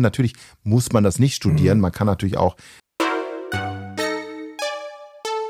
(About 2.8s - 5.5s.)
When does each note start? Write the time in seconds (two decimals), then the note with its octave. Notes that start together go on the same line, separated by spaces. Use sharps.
3.00 E4 F#4 A#4 C5 D5
3.52 G2 F#5
3.97 D#4 A4 A#6 C#7
4.59 D5 G#5
5.25 A4